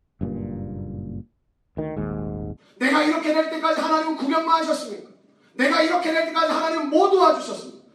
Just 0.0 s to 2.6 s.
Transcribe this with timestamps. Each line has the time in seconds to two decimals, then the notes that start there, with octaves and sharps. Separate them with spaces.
0.21 F#1 G2 A#2
1.77 D2 D#3
1.96 D#1 G#1 D#2 G#2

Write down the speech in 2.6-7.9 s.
내가 이렇게 될 때까지 하나님은 구경만 하셨습니까? 내가 이렇게 될 때까지 하나님은 뭐 도와주셨습니까?